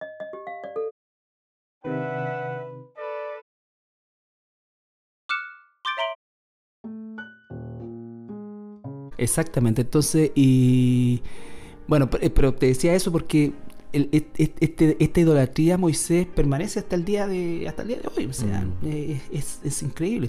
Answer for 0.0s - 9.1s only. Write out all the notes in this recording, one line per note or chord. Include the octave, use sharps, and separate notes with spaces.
D#5
D#5
G4
F5
D5
A4
C3 D#3 D4 B4 E5 F#5
A4 B4 D5
D6 F6 F#6 C#7 E7
C6 D6 G6 A6 D7
C#5 E5 A#5 C6 D7 F#7
A3
F#6
D#1
A#2
G#3
C#3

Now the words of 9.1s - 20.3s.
Exactamente, entonces, y bueno, pero te decía eso porque el- este, esta idolatría a Moisés permanece hasta el día de, hasta el día de hoy. O sea, Mm. es, es increíble.